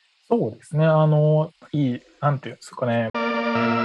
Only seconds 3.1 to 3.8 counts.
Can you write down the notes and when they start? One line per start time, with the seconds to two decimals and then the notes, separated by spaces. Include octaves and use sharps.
3.14 A#3 D5
3.34 A#3
3.44 D5
3.55 A#2 E5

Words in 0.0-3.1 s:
そうですね。あの、いい、なんていうんですかね。